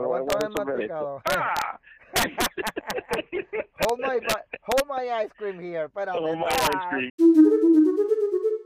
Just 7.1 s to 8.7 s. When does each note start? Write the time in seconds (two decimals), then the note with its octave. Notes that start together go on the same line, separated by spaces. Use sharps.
7.19 E4
7.35 D#4
7.44 G#4
7.50 A4
7.62 E4
7.73 D#4
7.85 F#4
7.97 G#4
8.09 A4
8.20 G#4
8.31 F#4
8.43 A4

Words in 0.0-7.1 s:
no Aguántame el resolver esto". mantecado. ¡Ah! Hold my, hold my ice cream here, espérate. Hold my ice cream.